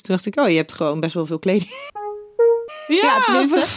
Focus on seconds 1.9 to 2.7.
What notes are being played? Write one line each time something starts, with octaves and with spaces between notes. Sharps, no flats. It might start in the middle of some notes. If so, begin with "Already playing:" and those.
G#4
A#4